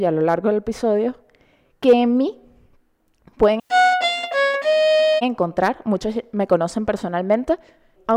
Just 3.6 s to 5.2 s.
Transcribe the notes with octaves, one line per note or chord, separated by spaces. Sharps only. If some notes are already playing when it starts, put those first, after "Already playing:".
F#5
F5
C#5
D#5